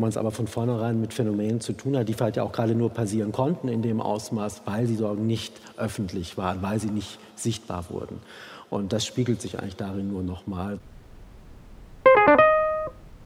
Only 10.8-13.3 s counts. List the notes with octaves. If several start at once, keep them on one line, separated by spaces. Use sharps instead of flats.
C5
G#4
D4
D#5